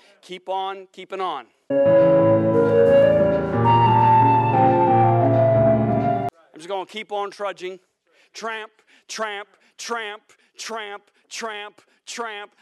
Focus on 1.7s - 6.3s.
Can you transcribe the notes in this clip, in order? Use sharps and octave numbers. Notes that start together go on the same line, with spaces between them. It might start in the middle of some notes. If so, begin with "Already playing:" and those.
Already playing: C#3 C#5
E3
A2
C#3 A#4
C#5
E2 C#5
D5
G3
A#2
A#5
G3 A5
C#3
F3 G5
A5
A#2 G5
F5
C#3 E5
D2
G3 F5